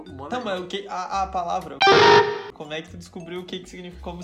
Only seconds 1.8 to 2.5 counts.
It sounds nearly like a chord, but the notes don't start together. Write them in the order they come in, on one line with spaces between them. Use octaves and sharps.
G5 G4 A#4 G#4 A#5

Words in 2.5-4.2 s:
como é que tu descobriu o que que significa, como